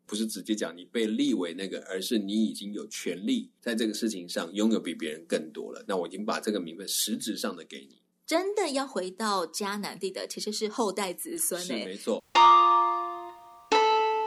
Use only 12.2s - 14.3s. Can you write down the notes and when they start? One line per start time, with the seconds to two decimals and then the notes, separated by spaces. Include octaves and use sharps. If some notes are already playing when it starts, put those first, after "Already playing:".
12.35 F4 A#5 D6 D#6
13.72 A4 B5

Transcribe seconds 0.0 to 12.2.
不是直接讲你被立为那个，而是你已经有权利在这个事情上拥有比别人更多了。那我已经把这个名分实质上的给你。真的要回到迦南地的，其实是后代子孙诶，没错。